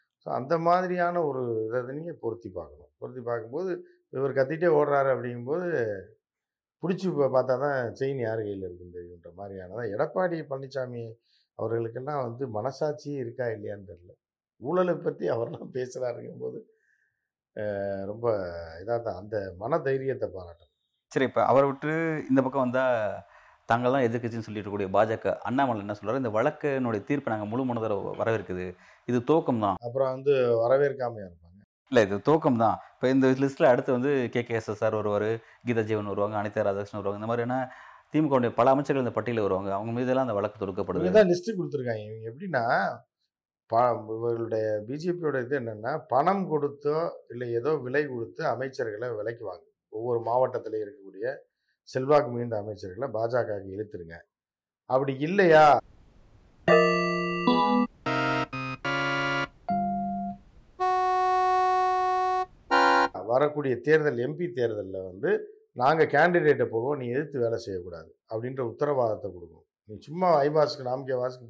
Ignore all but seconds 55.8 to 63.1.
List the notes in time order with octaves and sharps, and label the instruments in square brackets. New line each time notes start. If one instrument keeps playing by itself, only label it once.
[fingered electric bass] F3 [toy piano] A#4 D#5 E5 [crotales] D6 B6 F7
[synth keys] G#3 B3
[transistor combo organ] C3 D#4 A#4 E5 F5
C3 D#6
C#3 F4 C#5 D5 B5 F6
[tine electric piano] G1 G3 F5
[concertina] F#4
C#4 F4 B4 G5 A#5 F6